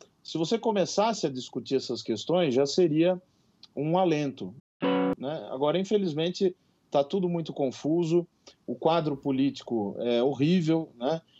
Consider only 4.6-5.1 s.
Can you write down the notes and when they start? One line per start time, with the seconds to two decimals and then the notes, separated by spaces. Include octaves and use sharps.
4.82 F#3 C#4 F#4 B4